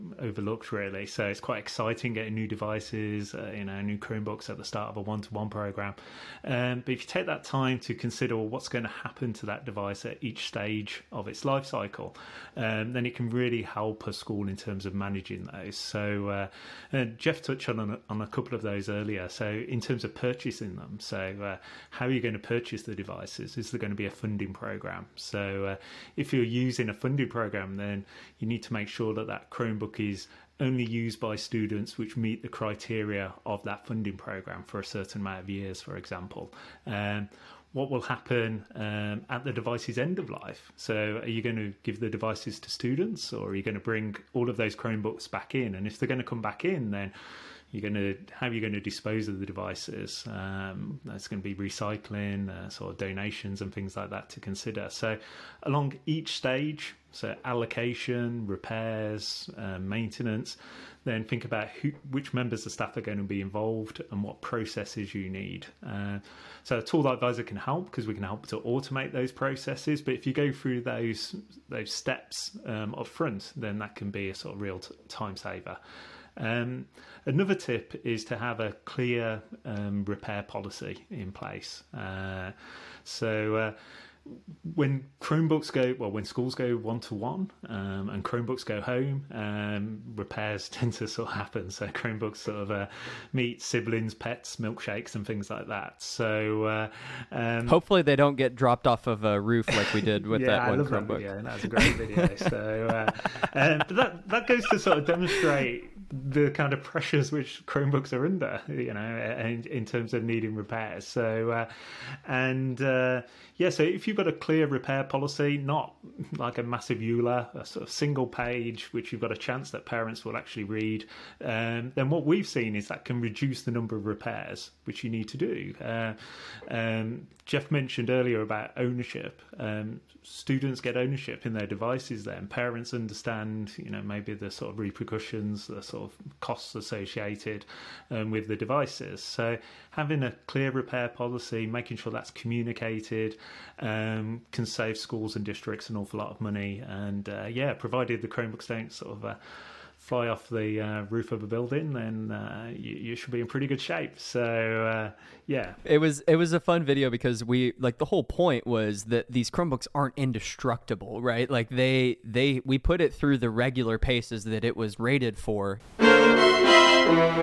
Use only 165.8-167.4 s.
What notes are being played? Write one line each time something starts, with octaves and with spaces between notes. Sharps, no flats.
D3 A#3 A4 A#4 C5 C#5
F#4 E5 C6
C4 F4 D#5 E5 B5 C6
E3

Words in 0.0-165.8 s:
overlooked, really. So it's quite exciting getting new devices, uh, you know, new Chromebooks at the start of a one-to-one program. Um, but if you take that time to consider what's going to happen to that device at each stage of its life cycle, um, then it can really help a school in terms of managing those. So, uh, Jeff touched on on a couple of those earlier. So, in terms of purchasing them, so uh, how are you going to purchase the devices? Is there going to be a funding program? So uh, if you're using a funding program, then you need to make sure that that Chromebook is only used by students which meet the criteria of that funding program for a certain amount of years, for example. Um, what will happen um, at the device's end of life? So, are you going to give the devices to students, or are you going to bring all of those Chromebooks back in? And if they're going to come back in, then you're going to how are you going to dispose of the devices? Um, going to be recycling, uh, sort of donations and things like that to consider. So along each stage, so allocation, repairs, uh, maintenance, then think about who, which members of staff are going to be involved and what processes you need. Uh, so a tool like VIZOR can help because we can help to automate those processes. But if you go through those those steps um, up front, then that can be a sort of real t- time saver. Um, another tip is to have a clear um, repair policy in place. Uh, so uh, when Chromebooks go well, when schools go one to one and Chromebooks go home, um, repairs tend to sort of happen. So Chromebooks sort of uh, meet siblings, pets, milkshakes, and things like that. So uh, um, hopefully they don't get dropped off of a roof like we did with yeah, that one Chromebook. That video. That's a great video. so uh, um, but that that goes to sort of demonstrate the kind of pressures which Chromebooks are under, you know, in, in terms of needing repairs. So, uh, and uh, yeah, so if you've got a clear repair policy, not like a massive EULA, a sort of single page, which you've got a chance that parents will actually read, um, then what we've seen is that can reduce the number of repairs which you need to do. Uh, um, Jeff mentioned earlier about ownership. Um, students get ownership in their devices then. Parents understand, you know, maybe the sort of repercussions, the sort of costs associated um, with the devices. So having a clear repair policy, making sure that's communicated, um, can save schools and districts an awful lot of money. And uh, yeah, provided the Chromebooks don't sort of uh, fly off the uh, roof of a building, then uh, you, you, should be in pretty good shape. So uh, yeah, it was it was a fun video because we like the whole point was that these Chromebooks aren't indestructible, right? Like they they we put it through the regular paces that it was rated for,